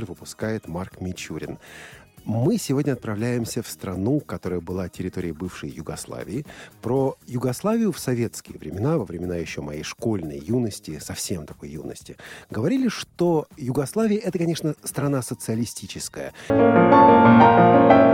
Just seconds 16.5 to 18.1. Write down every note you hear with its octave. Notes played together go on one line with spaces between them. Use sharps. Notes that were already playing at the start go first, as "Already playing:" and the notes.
Already playing: A2 C#4
A#3
F3
C#4 A5 C#6
A#3
A#2
A#2 G5 A#5
F3
C#4
C#4 E5 G5